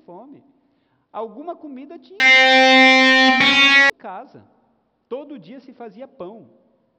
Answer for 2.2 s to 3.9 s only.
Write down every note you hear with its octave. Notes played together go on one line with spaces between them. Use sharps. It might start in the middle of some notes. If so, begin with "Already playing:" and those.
Already playing: C4
C#4